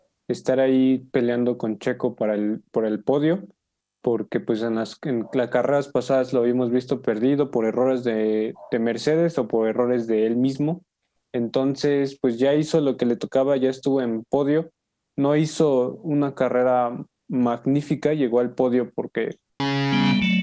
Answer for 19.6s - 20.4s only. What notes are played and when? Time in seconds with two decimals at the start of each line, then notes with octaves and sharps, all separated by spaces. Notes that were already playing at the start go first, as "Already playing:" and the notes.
Already playing: C#3
19.93 G3 B3
20.22 F#3 A3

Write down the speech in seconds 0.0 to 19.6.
Estar ahí peleando con Checo para el, por el podio, porque pues en las, en las carreras pasadas lo habíamos visto perdido por errores de, de Mercedes o por errores de él mismo entonces, pues ya hizo lo que le tocaba, ya estuvo en podio. No hizo una carrera magnífica, llegó al podio porque,